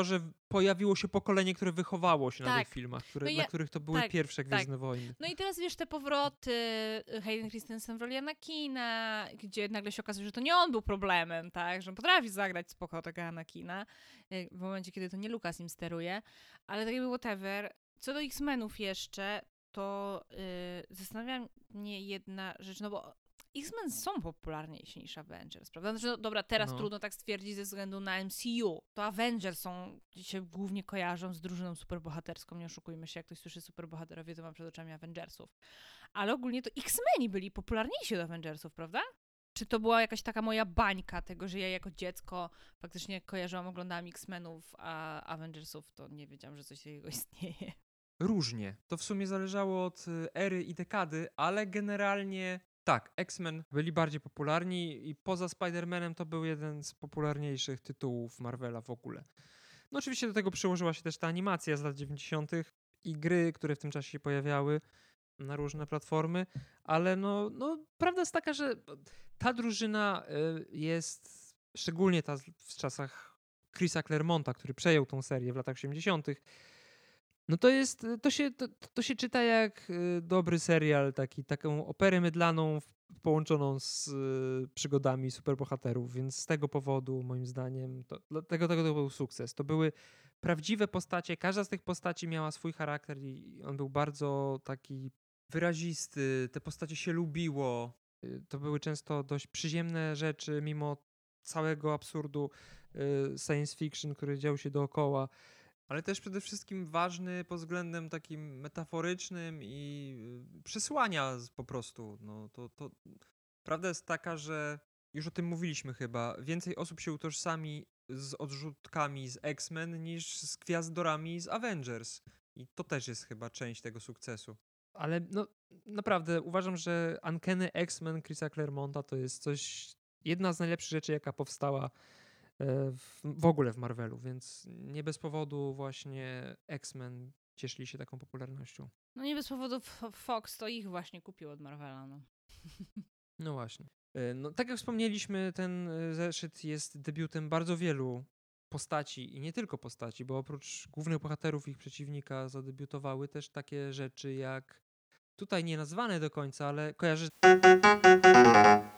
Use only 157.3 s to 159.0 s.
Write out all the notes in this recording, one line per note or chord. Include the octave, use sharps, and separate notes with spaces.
F#3
F#3
G#3
F#3
F#3
B2
A#2
G#2
G#2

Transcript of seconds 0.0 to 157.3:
że pojawiło się pokolenie, które wychowało się na Tak. tych filmach, które, No i dla ja- których to były tak, pierwsze tak. Gwiezdne Wojny. No i teraz wiesz, te powroty y, Hayden Christensen w roli Anakina, gdzie nagle się okazuje, że to nie on był problemem, tak? Że on potrafi zagrać spoko tego Anakina y, w momencie, kiedy to nie Lucas nim steruje. Ale tak jakby whatever. Co do X-Menów jeszcze, to y, zastanawia mnie jedna rzecz, no bo X-Men są popularniejsi niż Avengers, prawda? Znaczy, no, dobra, teraz No. trudno tak stwierdzić ze względu na MCU. To Avengers są, się głównie kojarzą z drużyną superbohaterską, nie oszukujmy się, jak ktoś słyszy superbohaterowie, to ma przed oczami Avengersów. Ale ogólnie to X-Meni byli popularniejsi od Avengersów, prawda? Czy to była jakaś taka moja bańka tego, że ja jako dziecko faktycznie kojarzyłam, oglądałam X-Menów, a Avengersów to nie wiedziałam, że coś takiego istnieje. Różnie. To w sumie zależało od y, ery i dekady, ale generalnie tak, X-Men byli bardziej popularni i poza Spider-Manem to był jeden z popularniejszych tytułów Marvela w ogóle. No oczywiście do tego przyłożyła się też ta animacja z lat 90. i gry, które w tym czasie się pojawiały na różne platformy, ale no, no prawda jest taka, że ta drużyna y, jest, szczególnie ta w czasach Chrisa Claremonta, który przejął tą serię w latach 80., no to jest, to się, to, to się czyta jak y, dobry serial, taki, taką operę mydlaną połączoną z y, przygodami superbohaterów, więc z tego powodu moim zdaniem, to, dlatego tego to był sukces. To były prawdziwe postacie, każda z tych postaci miała swój charakter i on był bardzo taki wyrazisty, te postacie się lubiło. Y, To były często dość przyziemne rzeczy, mimo całego absurdu y, science fiction, który dział się dookoła ale też przede wszystkim ważny pod względem takim metaforycznym i y, przesłania po prostu. No, to, to prawda jest taka, że już o tym mówiliśmy chyba, więcej osób się utożsami z odrzutkami z X-Men niż z gwiazdorami z Avengers. I to też jest chyba część tego sukcesu. Ale no, naprawdę uważam, że Uncanny X-Men Chrisa Claremonta to jest coś, jedna z najlepszych rzeczy, jaka powstała w, w ogóle w Marvelu, więc nie bez powodu właśnie X-Men cieszyli się taką popularnością. No nie bez powodu Fox to ich właśnie kupił od Marvela, no. No właśnie. E, No, tak jak wspomnieliśmy, ten e, zeszyt jest debiutem bardzo wielu postaci i nie tylko postaci, bo oprócz głównych bohaterów ich przeciwnika zadebiutowały też takie rzeczy jak tutaj nie nazwane do końca, ale kojarzysz